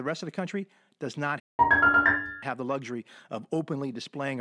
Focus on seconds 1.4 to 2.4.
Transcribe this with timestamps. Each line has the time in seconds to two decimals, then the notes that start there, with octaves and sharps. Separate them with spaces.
1.59 A#5
1.71 G#6
1.82 F6
1.94 F6
2.06 A6